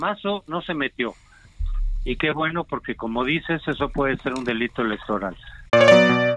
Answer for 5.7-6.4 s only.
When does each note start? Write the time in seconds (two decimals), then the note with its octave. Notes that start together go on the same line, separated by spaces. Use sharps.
5.73 A#2 D5
5.81 C#5
5.88 F#3 B3 D5
6.09 B2